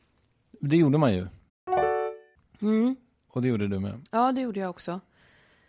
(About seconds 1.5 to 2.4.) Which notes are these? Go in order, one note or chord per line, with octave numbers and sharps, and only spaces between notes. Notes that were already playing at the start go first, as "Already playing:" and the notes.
F#4 A4 D5 F#5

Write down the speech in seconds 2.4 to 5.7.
Mm. Och det gjorde du med. Ja, det gjorde jag också.